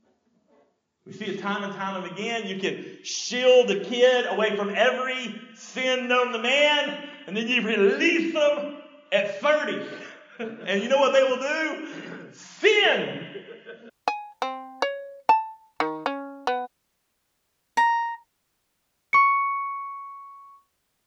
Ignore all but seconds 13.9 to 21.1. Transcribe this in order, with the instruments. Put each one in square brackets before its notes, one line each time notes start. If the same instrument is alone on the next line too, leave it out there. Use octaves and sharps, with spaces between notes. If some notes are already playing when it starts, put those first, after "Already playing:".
[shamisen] G#5
C4
C#5
A5
D#3
C#4
B3
[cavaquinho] A#5
[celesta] C#6 C#7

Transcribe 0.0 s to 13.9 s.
We see it time and time and again. You can shield a kid away from every sin known to man, and then you release them at 30. and you know what they will do? Sin